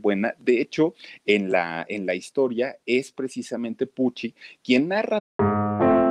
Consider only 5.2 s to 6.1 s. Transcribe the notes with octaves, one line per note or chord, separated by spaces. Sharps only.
G#2
F3 A3 C4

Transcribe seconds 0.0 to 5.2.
buena. De hecho, en la, en la historia es precisamente Pucci quien narra